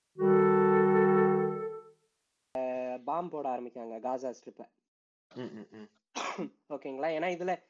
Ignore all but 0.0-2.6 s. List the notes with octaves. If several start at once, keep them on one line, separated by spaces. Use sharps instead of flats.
D#3 G3 F#4 A4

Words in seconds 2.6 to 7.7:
பாம் போட ஆரம்பிக்காங்க காசா ஸ்ட்ரிப்பை. ஓகேங்களா? ஏன்னா இதுல